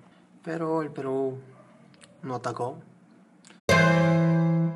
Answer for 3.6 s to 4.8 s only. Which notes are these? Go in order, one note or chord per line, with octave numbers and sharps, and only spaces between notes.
E3 C5